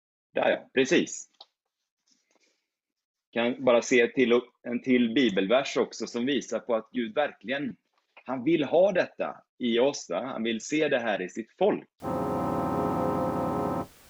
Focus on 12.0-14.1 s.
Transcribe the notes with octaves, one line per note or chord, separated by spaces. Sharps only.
E2 G#2 C#3 F3 F#3 C4